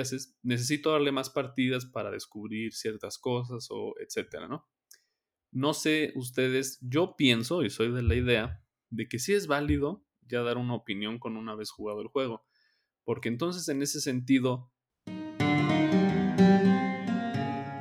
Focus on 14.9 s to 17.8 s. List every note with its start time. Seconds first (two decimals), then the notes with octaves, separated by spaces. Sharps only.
15.07 D#4
15.40 D3
15.58 F4
15.69 D#4
15.92 G3
16.09 E2
16.38 G3
16.65 C4
17.07 A#3
17.34 C#3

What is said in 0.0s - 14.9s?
haces, necesito darle más partidas para descubrir ciertas cosas o etcétera, ¿no? No sé ustedes, yo pienso y soy de la idea de que sí es válido ya dar una opinión con una vez jugado el juego, porque entonces en ese sentido,